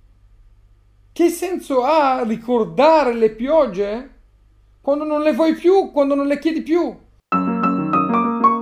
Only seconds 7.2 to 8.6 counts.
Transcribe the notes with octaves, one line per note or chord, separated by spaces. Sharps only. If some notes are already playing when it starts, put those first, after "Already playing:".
F#2 E6
A#3
F#2 E6
D#3
F#2 D#6
A#3 D6
A#3
A#3 C#6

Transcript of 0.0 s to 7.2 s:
che senso ha ricordare le piogge quando non le vuoi più, quando non le chiedi più?